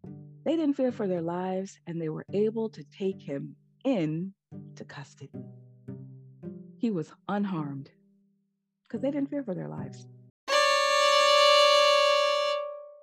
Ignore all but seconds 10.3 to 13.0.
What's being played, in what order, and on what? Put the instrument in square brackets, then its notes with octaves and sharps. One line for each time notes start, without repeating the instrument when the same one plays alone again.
[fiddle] C#5 D5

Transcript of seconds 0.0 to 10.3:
They didn't fear for their lives and they were able to take him in to custody. He was unharmed because they didn't fear for their lives.